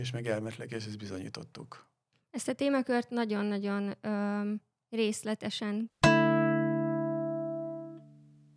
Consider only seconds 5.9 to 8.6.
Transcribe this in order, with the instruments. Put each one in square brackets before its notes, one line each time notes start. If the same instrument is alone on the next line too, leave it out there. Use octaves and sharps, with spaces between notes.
[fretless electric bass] D3 A3 [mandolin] E4